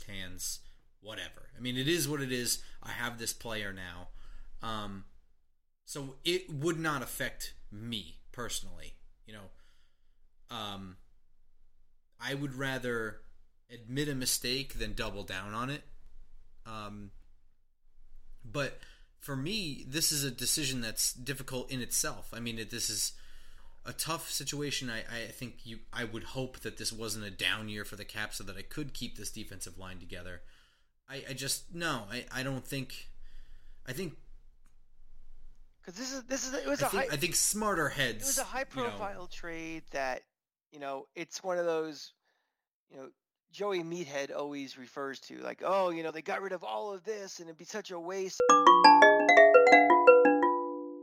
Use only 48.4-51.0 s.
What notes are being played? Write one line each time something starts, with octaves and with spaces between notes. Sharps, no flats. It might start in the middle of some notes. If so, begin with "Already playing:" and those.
Already playing: B4
D4 D6
F4 C#6
D4 A5
G#4 D#5
D4
F5
G#4 E5
B4
F#5
D4 F5
F4
B4
D4
F4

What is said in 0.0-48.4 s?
hands. Whatever. I mean, it is what it is. I have this player now. Um, so it would not affect me personally. You know, um, I would rather admit a mistake than double down on it. Um, but for me, this is a decision that's difficult in itself. I mean, it, this is a tough situation. I, I think you. I would hope that this wasn't a down year for the Cap, so that I could keep this defensive line together. I, I just no. I, I don't think. I think because this is this is it was I a think, high, I think smarter heads. It was a high profile you know, trade that you know it's one of those you know Joey Meathead always refers to like oh you know they got rid of all of this and it'd be such a waste